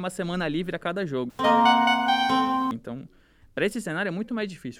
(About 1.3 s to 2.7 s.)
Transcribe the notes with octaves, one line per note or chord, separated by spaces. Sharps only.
C4
A#3 D#5
F#5
F#5
G5
C4